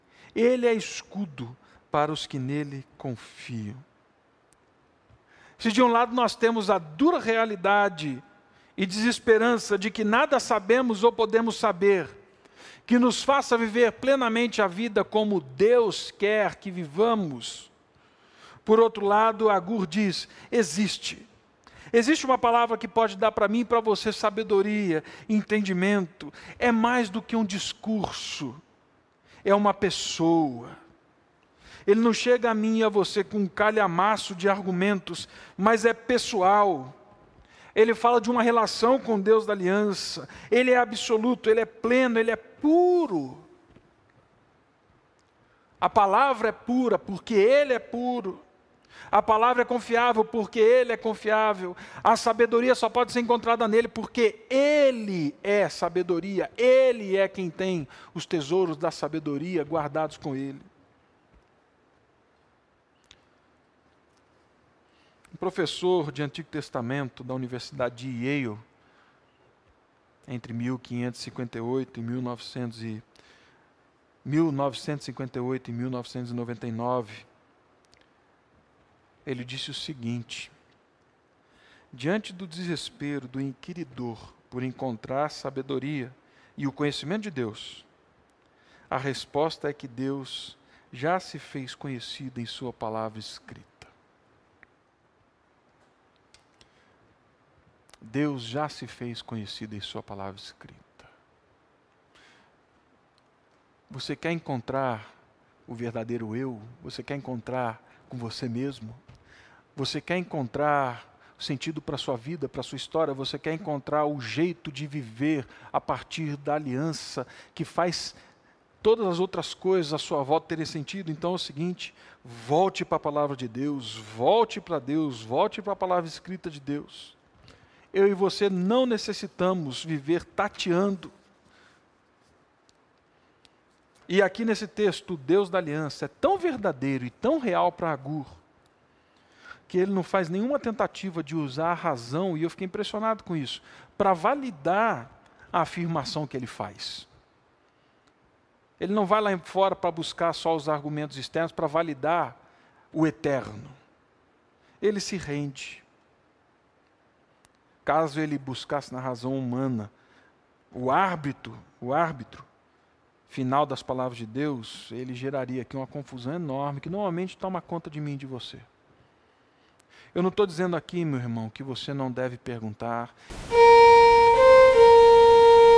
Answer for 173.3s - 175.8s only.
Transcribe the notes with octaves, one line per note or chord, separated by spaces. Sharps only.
A#4
C5
A#4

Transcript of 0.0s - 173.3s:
ele é escudo para os que nele confiam. Se de um lado nós temos a dura realidade e desesperança de que nada sabemos ou podemos saber, que nos faça viver plenamente a vida como Deus quer que vivamos. Por outro lado, Agur diz: existe Existe uma palavra que pode dar para mim e para você sabedoria, entendimento. É mais do que um discurso, é uma pessoa. Ele não chega a mim e a você com um calhamaço de argumentos, mas é pessoal. Ele fala de uma relação com Deus da aliança. Ele é absoluto, ele é pleno, ele é puro. A palavra é pura porque ele é puro. A palavra é confiável porque Ele é confiável. A sabedoria só pode ser encontrada nele porque Ele é sabedoria. Ele é quem tem os tesouros da sabedoria guardados com Ele. Um professor de Antigo Testamento da Universidade de Yale, entre 1558 e 1900 e 1958 e 1999, ele disse o seguinte: Diante do desespero do inquiridor por encontrar sabedoria e o conhecimento de Deus, a resposta é que Deus já se fez conhecido em Sua palavra escrita. Deus já se fez conhecido em Sua palavra escrita. Você quer encontrar o verdadeiro eu? Você quer encontrar com você mesmo? Você quer encontrar sentido para a sua vida, para a sua história? Você quer encontrar o jeito de viver a partir da aliança que faz todas as outras coisas à sua volta terem sentido? Então é o seguinte: volte para a palavra de Deus, volte para Deus, volte para a palavra escrita de Deus. Eu e você não necessitamos viver tateando e aqui nesse texto, o Deus da aliança é tão verdadeiro e tão real para Agur, que ele não faz nenhuma tentativa de usar a razão, e eu fiquei impressionado com isso, para validar a afirmação que ele faz. Ele não vai lá fora para buscar só os argumentos externos para validar o eterno. Ele se rende. Caso ele buscasse na razão humana, o árbitro, o árbitro final das palavras de Deus, ele geraria aqui uma confusão enorme que normalmente toma conta de mim e de você. Eu não estou dizendo aqui, meu irmão, que você não deve perguntar.